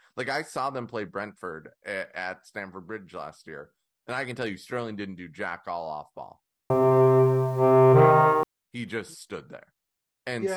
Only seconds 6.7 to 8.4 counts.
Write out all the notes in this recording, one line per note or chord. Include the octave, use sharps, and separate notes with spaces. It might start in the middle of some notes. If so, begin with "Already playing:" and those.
Already playing: C3
C3
D#3